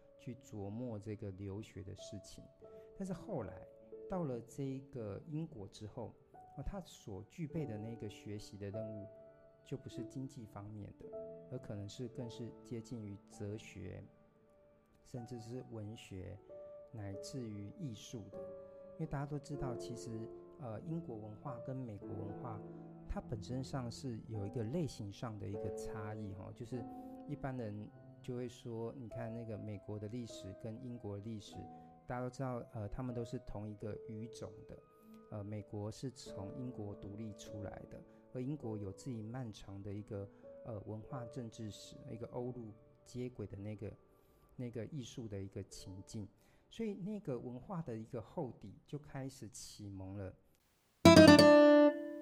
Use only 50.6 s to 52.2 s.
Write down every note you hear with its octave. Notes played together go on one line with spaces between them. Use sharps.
E4
D#4
D4
D4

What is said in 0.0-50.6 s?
去琢磨这个留学的事情。但是后来到了这个英国之后，他所具备的那个学习的任务，就不是经济方面的，而可能是更是接近于哲学，甚至是文学，乃至于艺术的。因为大家都知道，其实呃，英国文化跟美国文化。它本身上是有一个类型上的一个差异哈，就是一般人就会说，你看那个美国的历史跟英国历史，大家都知道，呃，他们都是同一个语种的，呃，美国是从英国独立出来的，而英国有自己漫长的一个呃文化政治史，一个欧陆接轨的那个那个艺术的一个情境，所以那个文化的一个厚底就开始启蒙了。